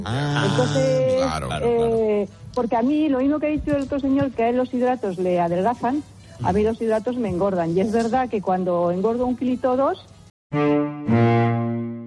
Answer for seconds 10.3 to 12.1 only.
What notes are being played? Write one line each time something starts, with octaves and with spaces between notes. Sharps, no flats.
D3
A#2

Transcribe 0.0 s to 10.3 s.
Ah, Entonces, claro, claro, eh, porque a mí lo mismo que ha dicho el otro señor, que a él los hidratos le adelgazan, a mí los hidratos me engordan. Y es verdad que cuando engordo un kilito o dos,